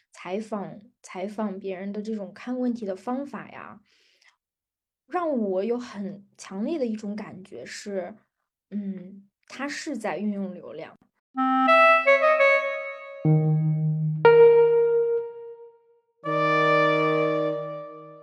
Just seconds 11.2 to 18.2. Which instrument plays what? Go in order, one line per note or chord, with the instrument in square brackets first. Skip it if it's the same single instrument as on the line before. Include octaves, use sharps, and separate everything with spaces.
[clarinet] C4
E5
C#5
D#5
C#5
[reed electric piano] D#3
A#4
[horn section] D#3 D5